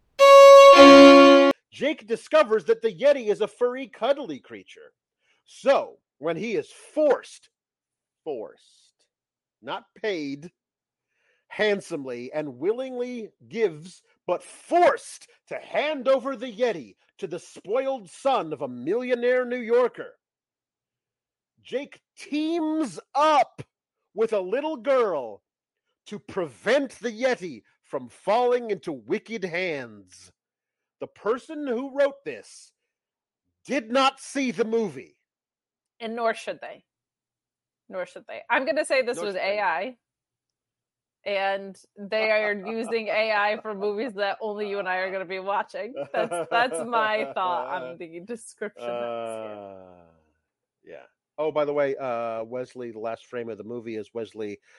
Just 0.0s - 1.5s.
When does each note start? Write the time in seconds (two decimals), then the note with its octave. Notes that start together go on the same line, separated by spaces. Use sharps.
0.19 C#5
0.74 C#4 F4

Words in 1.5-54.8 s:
Jake discovers that the Yeti is a furry, cuddly creature. So when he is forced, forced, not paid, handsomely and willingly gives, but forced to hand over the Yeti to the spoiled son of a millionaire New Yorker. Jake teams up with a little girl to prevent the Yeti from falling into wicked hands. The person who wrote this did not see the movie. And nor should they. Nor should they. I'm going to say this Nor was should they. AI. And they are using AI for movies that only you and I are going to be watching. That's that's my thought on the description. Uh, yeah. Oh, by the way, uh, Wesley, the last frame of the movie is Wesley